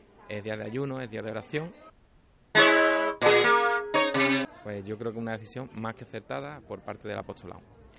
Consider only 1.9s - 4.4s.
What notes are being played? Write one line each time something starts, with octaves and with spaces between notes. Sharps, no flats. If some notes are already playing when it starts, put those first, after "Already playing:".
G#3 E4 C#5
A#2 G#4
A#3
D#4 C#5
C3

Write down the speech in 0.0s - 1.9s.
es día de ayuno, es día de oración,